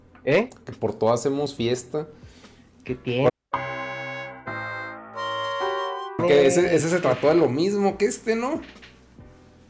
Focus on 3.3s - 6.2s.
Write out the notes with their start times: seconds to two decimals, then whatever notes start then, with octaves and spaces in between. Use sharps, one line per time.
3.53 C2 C#5 C6
4.47 A1 C5
5.16 A#4 C#5 C6
5.60 F#4 G4 B5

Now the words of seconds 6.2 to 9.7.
Porque ese, ese se trató de lo mismo que este, ¿no?